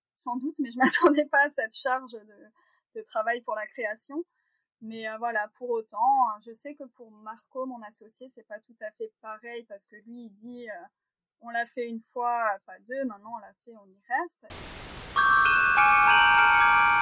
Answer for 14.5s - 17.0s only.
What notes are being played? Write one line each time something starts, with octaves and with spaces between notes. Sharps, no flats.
C#6 D6 E6 G6 G#6
F#6 D#7 E7 G7
G#5 D6 F6 C#7 D7
A5 A#5 G6 G#6 D#7 F#7
A5 F6 C#7 D7
D6 G#6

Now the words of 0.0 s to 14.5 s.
Sans doute, mais je m'attendais pas à cette charge de, de travail pour la création. Mais euh, voilà, pour autant, je sais que pour Marco, mon associé, c'est pas tout à fait pareil parce que lui, il dit euh, on l'a fait une fois, pas deux, maintenant on l'a fait, on y reste.